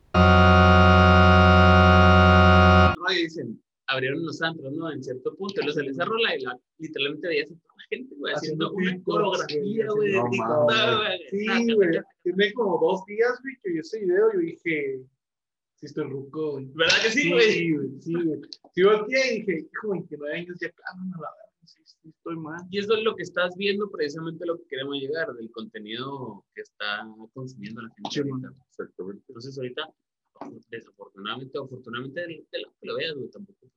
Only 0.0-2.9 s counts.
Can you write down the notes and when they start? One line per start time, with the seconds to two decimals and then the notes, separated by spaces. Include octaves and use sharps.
0.14 F2 F#3 D#5 F6